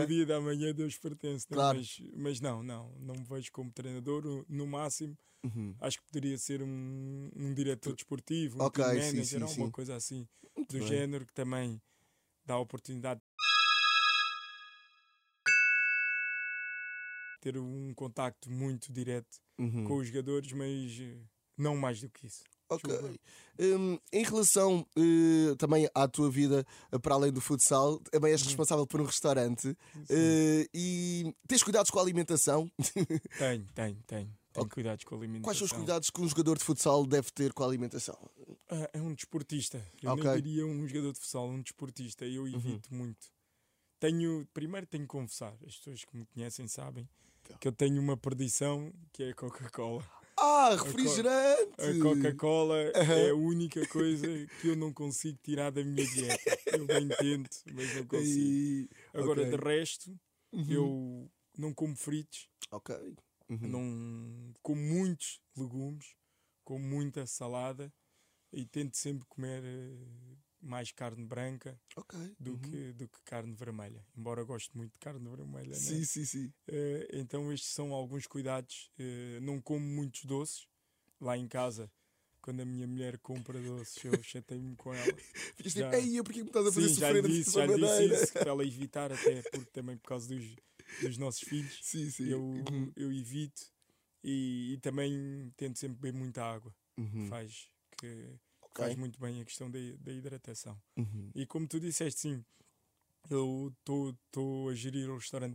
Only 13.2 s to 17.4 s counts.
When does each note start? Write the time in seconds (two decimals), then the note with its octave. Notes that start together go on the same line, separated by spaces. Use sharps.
13.39 D#6 E6 G#6
15.46 F#6 G#6 C#7 E7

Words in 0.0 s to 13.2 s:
o dia da manhã Deus pertence, né? Claro. mas, mas não, não, não me vejo como treinador. No máximo, Uhum. acho que poderia ser um, um diretor desportivo, um Ok, team sim, manager, sim, alguma sim. coisa assim Muito do bem. género que também dá a oportunidade